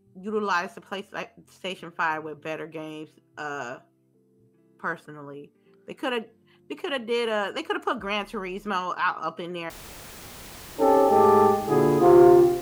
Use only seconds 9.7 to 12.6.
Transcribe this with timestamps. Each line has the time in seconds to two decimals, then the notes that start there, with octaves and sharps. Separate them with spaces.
10.78 C4 C#4 D#4 G4 A4
11.09 G#2 G#3 A3 G4 A4
11.68 A#2 D3 E4 F#4 G#4
12.00 D2 C3 F4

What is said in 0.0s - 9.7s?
utilized the PlayStation Five with better games. Uh, personally, they could have, they could have did a, they could have put Gran Turismo out up in there